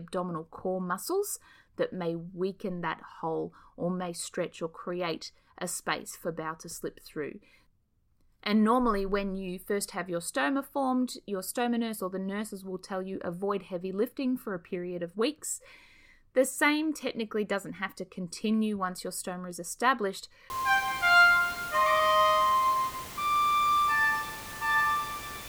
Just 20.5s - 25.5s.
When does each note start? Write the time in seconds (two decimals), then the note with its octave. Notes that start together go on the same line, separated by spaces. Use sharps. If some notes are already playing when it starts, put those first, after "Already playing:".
Already playing: C6
20.66 G5
21.02 F5
21.74 D#5 C6
21.86 D6
22.00 C6
23.17 D6
23.89 A5
24.61 A5 D6